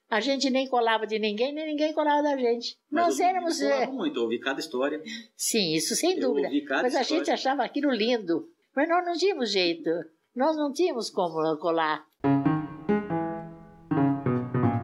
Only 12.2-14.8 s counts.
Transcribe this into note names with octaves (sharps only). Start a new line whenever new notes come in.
C#3
D#3
G#3
E3
D#3
C#3
B2
B2
A#2